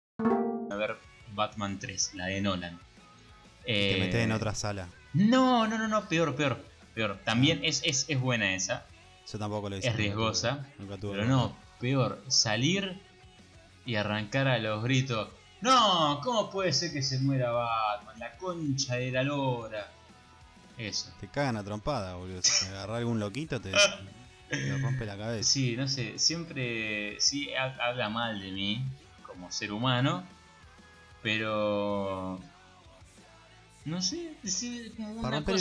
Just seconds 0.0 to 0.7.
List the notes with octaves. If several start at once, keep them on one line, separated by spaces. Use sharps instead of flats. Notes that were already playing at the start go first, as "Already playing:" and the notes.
A3
A#3
G4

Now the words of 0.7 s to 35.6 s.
de ver Batman 3, la de Nolan. Te Eh, metes en otra sala. No, no, no, no, peor, peor, peor. También es, es, es buena esa, Yo tampoco lo hice. es riesgosa, Nunca tuve pero no, peor, salir y arrancar a los gritos. No, ¿cómo puede ser que se muera Batman? La concha de la lora. Eso. Te cagan a trompada, boludo. Si te agarra algún loquito, te, te rompe la cabeza. Sí, no sé, siempre sí ha- habla mal de mí como ser humano, pero no sé, decir como una Para romperle